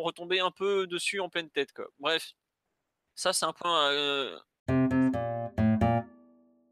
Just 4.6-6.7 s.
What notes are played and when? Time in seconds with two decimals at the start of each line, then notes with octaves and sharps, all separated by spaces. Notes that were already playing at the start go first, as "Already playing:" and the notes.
4.68 C3
4.91 C3
5.13 A#2
5.58 A2
5.81 A#2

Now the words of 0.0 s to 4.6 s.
retombés un peu dessus en pleine tête. Bref, ça c'est un point euh,